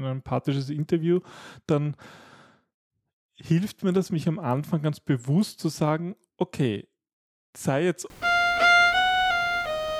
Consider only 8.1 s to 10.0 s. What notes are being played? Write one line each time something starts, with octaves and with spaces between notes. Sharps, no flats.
F5
F5
F#5
F5
D#5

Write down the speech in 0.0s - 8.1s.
empathisches Interview, dann hilft mir das, mich am Anfang ganz bewusst zu sagen, okay, sei jetzt